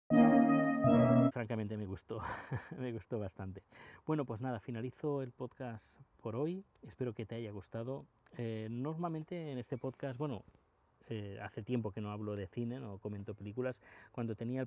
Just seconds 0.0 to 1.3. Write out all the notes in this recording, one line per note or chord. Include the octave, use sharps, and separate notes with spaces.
D#3 A#3 C#4 D#5
D#5
B2 A#3 C#4 E5